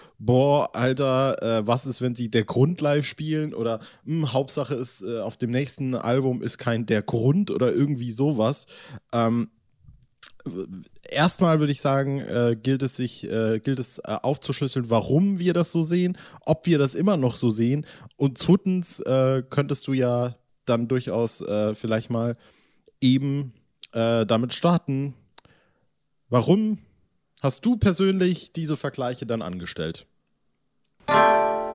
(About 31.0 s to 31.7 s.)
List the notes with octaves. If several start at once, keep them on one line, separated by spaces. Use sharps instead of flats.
A3 D4 F4 G4